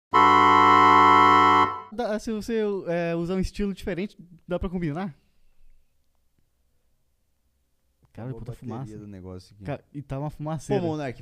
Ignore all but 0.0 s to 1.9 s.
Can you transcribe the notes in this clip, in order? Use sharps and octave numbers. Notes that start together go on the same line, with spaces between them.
G2 F#4 A4 B5 C6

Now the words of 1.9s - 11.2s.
dá- se você é, usar um estilo diferente, dá pra combinar. Cara, puta fumaça. do negócio aqui. Cara, e tá uma Pô, fumaceira. Monark,